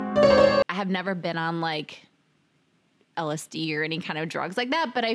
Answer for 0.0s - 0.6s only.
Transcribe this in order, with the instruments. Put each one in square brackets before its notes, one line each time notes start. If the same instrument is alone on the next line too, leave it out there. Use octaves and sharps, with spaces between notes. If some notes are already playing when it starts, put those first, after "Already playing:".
Already playing: [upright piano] G#3 C4 F#4
[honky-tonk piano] D5
C#5
C5
C#5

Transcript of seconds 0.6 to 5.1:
I have never been on like LSD or any kind of drugs like that, but I